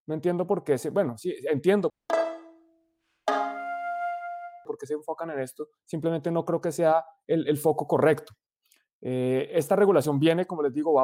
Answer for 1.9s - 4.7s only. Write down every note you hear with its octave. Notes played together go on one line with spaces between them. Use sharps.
E4 E5
G#3 C#4 D#5 F5